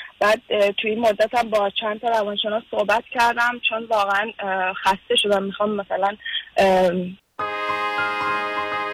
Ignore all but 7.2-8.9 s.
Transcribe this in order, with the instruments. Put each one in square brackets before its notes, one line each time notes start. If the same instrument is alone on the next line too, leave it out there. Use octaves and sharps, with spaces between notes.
[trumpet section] D#4 G#4 C5 D#5 [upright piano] D#6
[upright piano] C6
F6
C6
D#6
C6
D#6